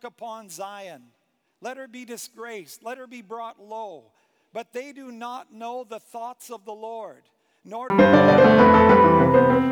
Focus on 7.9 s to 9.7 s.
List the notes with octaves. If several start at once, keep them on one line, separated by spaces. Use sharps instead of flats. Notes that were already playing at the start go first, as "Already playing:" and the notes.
Already playing: G3
G2 C5
D3 D5
B2 D5
C5
A3
F2 B4
F2 A4
G3 B4
E3
C3 B4
B3 C5
C4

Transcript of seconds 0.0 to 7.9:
upon Zion. Let her be disgraced. Let her be brought low. But they do not know the thoughts of the Lord, nor